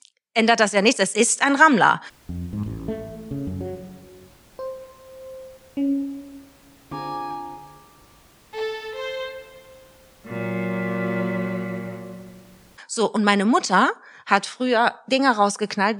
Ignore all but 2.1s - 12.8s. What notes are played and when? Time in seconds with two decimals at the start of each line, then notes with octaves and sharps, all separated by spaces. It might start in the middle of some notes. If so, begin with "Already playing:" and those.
2.29 F2
2.53 G#2
2.66 A1
2.88 A3
3.31 C#3
3.47 F#2
3.61 F#3
4.59 C5
5.77 C#4
6.91 D3 C4 D4 F4 G#4 G#5 A#5 D6
8.55 A4
8.99 C5
10.26 A#2 F#3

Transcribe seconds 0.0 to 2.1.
ändert das ja nichts. Es ist ein Rammler.